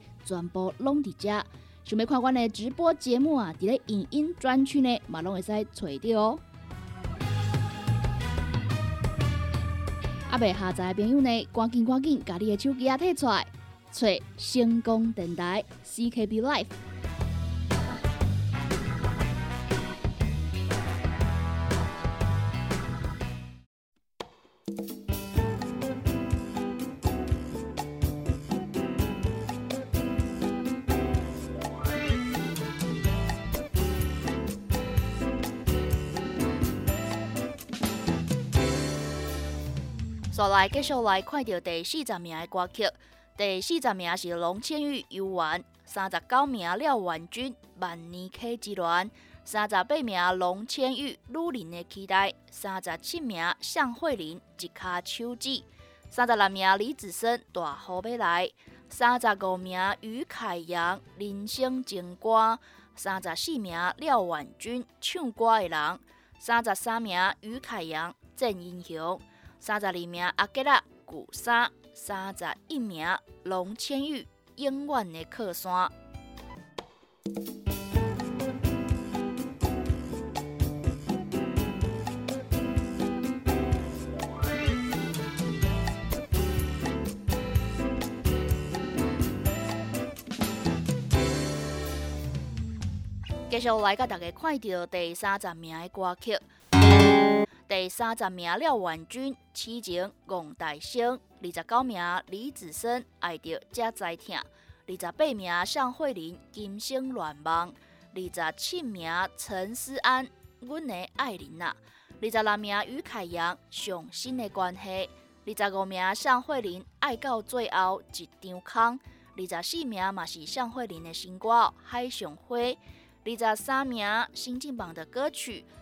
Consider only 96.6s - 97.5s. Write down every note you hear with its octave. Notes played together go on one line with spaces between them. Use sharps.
F#2
G#3
G3
G#3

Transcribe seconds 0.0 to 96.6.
全部拢伫遮。想要看我的直播节目啊，伫咧影音专区呢，嘛拢会使找到哦。阿未下载的朋友呢，赶紧赶紧，把你的手机啊摕出来，找 星光电台 CKB Life。再来继续来看到第四十名的歌曲，第四十名是龙千玉《游玩》，三十九名廖婉君《万年 K 之恋》，三十八名龙千玉《女人的期待》，三十七名向慧琳《一卡手指》，三十六名李子森《大河未来》，三十五名于凯阳《人生情歌》，三十四名廖婉君《唱歌的人》，三十三名于凯阳《正英雄》。三十二名阿吉拉古沙，三十一名龙千玉永远的靠山。继续来甲大家看到第三十名的歌曲。